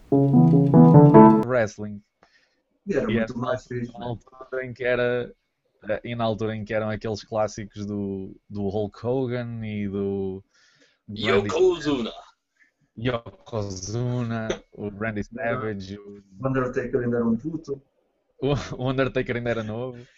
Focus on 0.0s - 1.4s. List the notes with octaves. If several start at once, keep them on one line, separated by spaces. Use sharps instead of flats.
C#3
E3 B3
C#3
E3 B3
D3
A3 E4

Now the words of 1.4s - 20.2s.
wrestling. E era e muito era mais fixe. Na altura em que era eh, e na altura em que eram aqueles clássicos do, do Hulk Hogan e do Yokozuna. Yokozuna, o Randy Savage, o Undertaker ainda era um puto. O Undertaker ainda era novo.